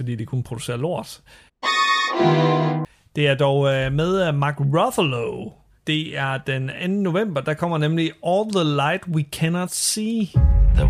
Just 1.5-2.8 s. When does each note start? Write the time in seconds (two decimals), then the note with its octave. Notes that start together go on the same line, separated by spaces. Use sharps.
1.64 C#6 D#6 A6 A#6
2.14 D#3 B3 E4 F4 G4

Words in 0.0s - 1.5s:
fordi de kunne producere lort.